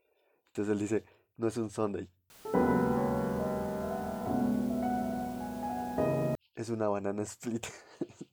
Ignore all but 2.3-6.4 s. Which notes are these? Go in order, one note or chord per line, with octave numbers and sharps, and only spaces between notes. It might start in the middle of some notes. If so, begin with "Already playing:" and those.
A4
E1 D#2 C#3 F#3 B4
C#5
D#5
E5
F#5
E5
E5
C#2 B2 A3 C#4 F#5
E5
F#5
E5
F#5
G#5
G#5
F#5
D#2 C#3 E3 D#5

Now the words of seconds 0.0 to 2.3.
Entonces él dice, no es un sundae,